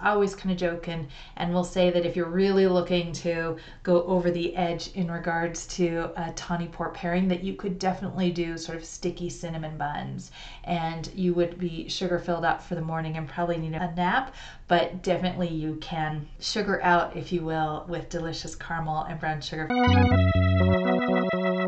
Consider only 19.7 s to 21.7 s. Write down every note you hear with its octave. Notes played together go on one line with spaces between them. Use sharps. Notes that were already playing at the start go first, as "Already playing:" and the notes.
Already playing: B3 F#5
F#2 B5
G#5
F#5
F#2 E5
F#2
F#3
B3
F#3
F#3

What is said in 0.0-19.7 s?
I always kind of joke and, and will say that if you're really looking to go over the edge in regards to a tawny port pairing, that you could definitely do sort of sticky cinnamon buns and you would be sugar filled up for the morning and probably need a nap, but definitely you can sugar out, if you will, with delicious caramel and brown sugar